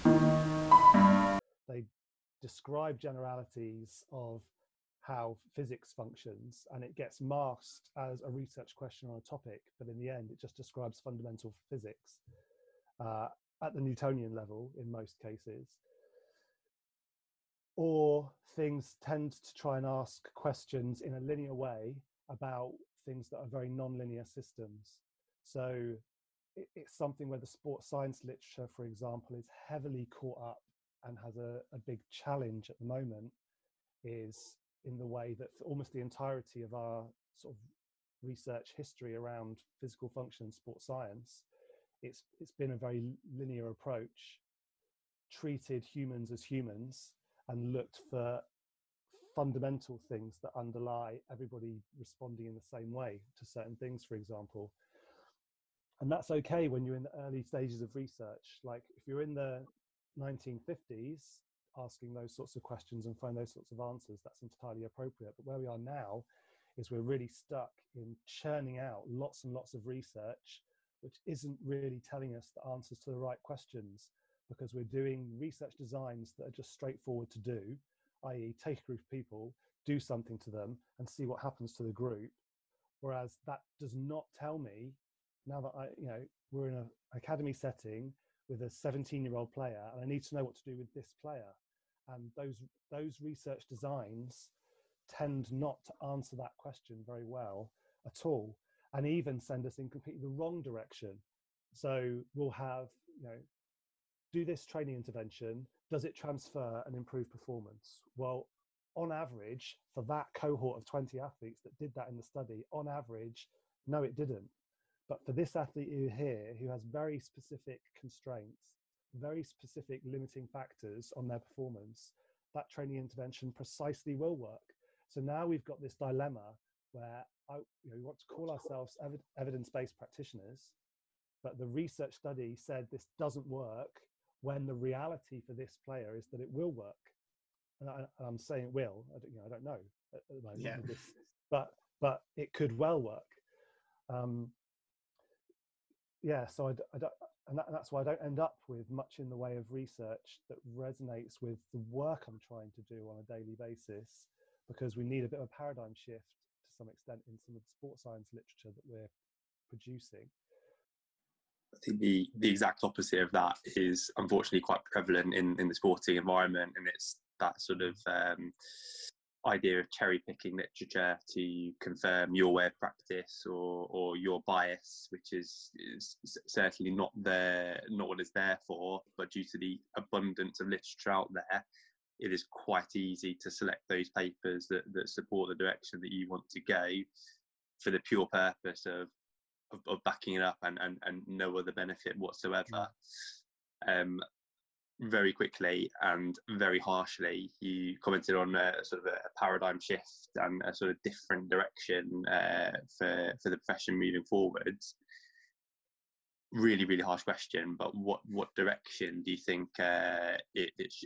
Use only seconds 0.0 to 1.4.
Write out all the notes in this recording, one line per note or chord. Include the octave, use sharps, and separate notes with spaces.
D#3
B5
G2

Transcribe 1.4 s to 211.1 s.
they describe generalities of how physics functions and it gets masked as a research question on a topic but in the end it just describes fundamental physics uh, at the newtonian level in most cases or things tend to try and ask questions in a linear way about things that are very non-linear systems. So it's something where the sports science literature, for example, is heavily caught up and has a, a big challenge at the moment is in the way that almost the entirety of our sort of research history around physical function and sports science it's it's been a very linear approach treated humans as humans and looked for fundamental things that underlie everybody responding in the same way to certain things, for example. And that's okay when you're in the early stages of research. Like if you're in the 1950s, asking those sorts of questions and find those sorts of answers, that's entirely appropriate. But where we are now is we're really stuck in churning out lots and lots of research, which isn't really telling us the answers to the right questions because we're doing research designs that are just straightforward to do, i.e., take a group of people, do something to them, and see what happens to the group. Whereas that does not tell me now that I, you know, we're in an academy setting with a 17 year old player and I need to know what to do with this player. and those those research designs tend not to answer that question very well at all and even send us in completely the wrong direction so we'll have you know do this training intervention does it transfer and improve performance? Well on average for that cohort of 20 athletes that did that in the study on average no it didn't. But for this athlete here who has very specific constraints very specific limiting factors on their performance that training intervention precisely will work. So now we've got this dilemma where I, you know, we want to call ourselves ev- evidence-based practitioners, but the research study said this doesn't work when the reality for this player is that it will work. And I, am saying it will. I don't, you know, I don't know at the moment. Yeah. This, but but it could well work. Um, yeah. So I, I don't, and, that, and that's why I don't end up with much in the way of research that resonates with the work I'm trying to do on a daily basis because we need a bit of a paradigm shift to some extent in some of the sports science literature that we're producing. I think the, the exact opposite of that is unfortunately quite prevalent in, in the sporting environment, and it's that sort of um, idea of cherry picking literature to confirm your way of practice or, or your bias, which is, is certainly not there, not what it's there for. But due to the abundance of literature out there, it is quite easy to select those papers that, that support the direction that you want to go for the pure purpose of of, of backing it up and, and, and no other benefit whatsoever. Um, very quickly and very harshly, you commented on a sort of a paradigm shift and a sort of different direction uh, for for the profession moving forwards. Really really harsh question but what what direction do you think uh, it, it, sh-